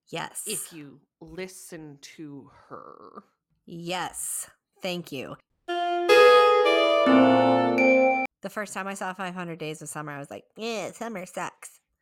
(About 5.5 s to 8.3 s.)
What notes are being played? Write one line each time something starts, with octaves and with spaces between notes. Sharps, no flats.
F4
G#4 A4 B4
E4 D5
A#2 C4 A4 C5
C4 D7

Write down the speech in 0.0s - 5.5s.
Yes. if you listen to her. yes. Thank you.